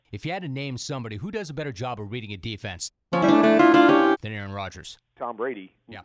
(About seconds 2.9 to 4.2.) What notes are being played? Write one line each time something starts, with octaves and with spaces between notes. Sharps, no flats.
F3 C#4
G3 E4
A3 D4
A3 D4
E4 F4
D4 F4
C#4 G4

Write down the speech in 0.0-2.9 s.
If you had to name somebody who does a better job of reading a defense